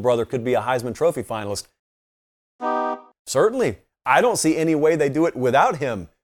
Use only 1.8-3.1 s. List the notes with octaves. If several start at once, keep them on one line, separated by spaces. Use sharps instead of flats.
B3 D#4 G4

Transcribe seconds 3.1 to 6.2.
Certainly, I don't see any way they do it without him